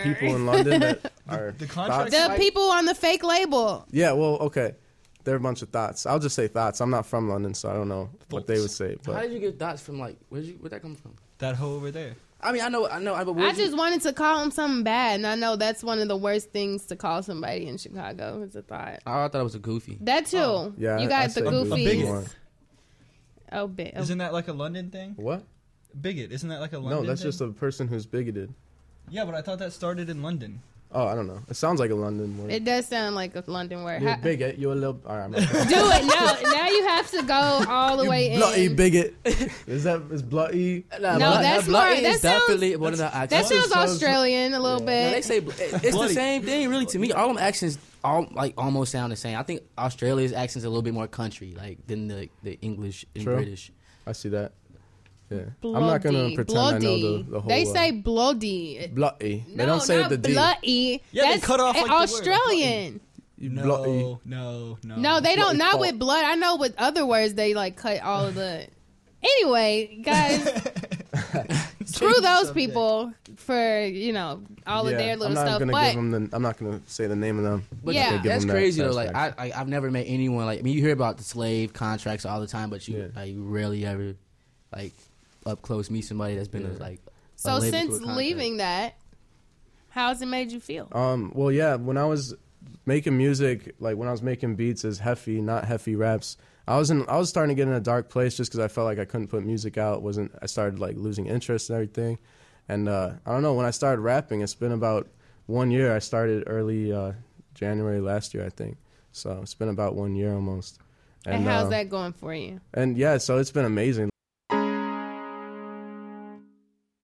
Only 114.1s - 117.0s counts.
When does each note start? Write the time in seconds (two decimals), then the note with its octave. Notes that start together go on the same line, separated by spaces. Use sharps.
114.50 G#3 C#4 G#4 A#5 B5